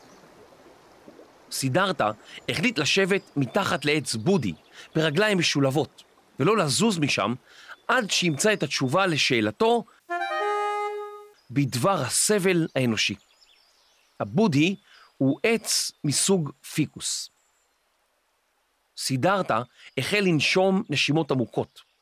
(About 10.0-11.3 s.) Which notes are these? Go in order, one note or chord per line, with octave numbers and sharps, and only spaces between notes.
F4
G5
D#5
G#4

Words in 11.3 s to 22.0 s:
בדבר הסבל האנושי. הבודי הוא עץ מסוג פיקוס. סידרתה החל לנשום נשימות עמוקות